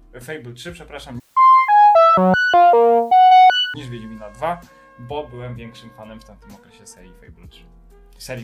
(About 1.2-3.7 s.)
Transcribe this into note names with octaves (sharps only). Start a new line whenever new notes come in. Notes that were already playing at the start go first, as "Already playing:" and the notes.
C6
G#5
E5
F#3
F#6
F4
A#3
F#5
F#5
F#6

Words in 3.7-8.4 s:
niż Wiedźmina 2, bo byłem większym fanem w tamtym okresie serii Fable 3. Serii